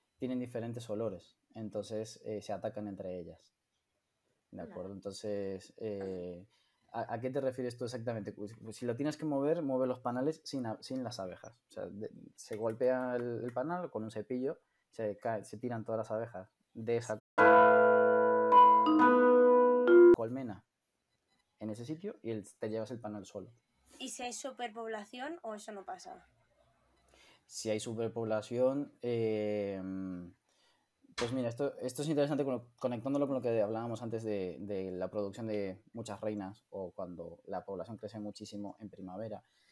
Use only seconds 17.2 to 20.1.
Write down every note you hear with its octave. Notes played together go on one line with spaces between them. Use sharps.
A2 B4 F5
B5 C6
D#4
B3 B4
F4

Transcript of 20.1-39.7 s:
colmena en ese sitio y te llevas el panal solo. ¿Y si hay superpoblación o eso no pasa? Si hay superpoblación, eh, Pues mira, esto, esto es interesante conectándolo con lo que hablábamos antes de, de, la producción de muchas reinas o cuando la población crece muchísimo en primavera.